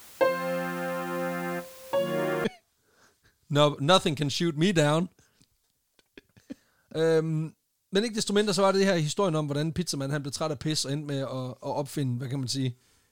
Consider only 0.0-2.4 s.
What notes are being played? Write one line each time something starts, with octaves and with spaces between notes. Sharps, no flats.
F3 C4 F4 C5
D#3 F#3 A#3 F4 C#5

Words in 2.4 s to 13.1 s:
no, nothing can shoot me down. øhm, men ikke desto mindre, så var det det her historien om, hvordan pizzamanden han blev træt af pis og endte med at, at opfinde, hvad kan man sige,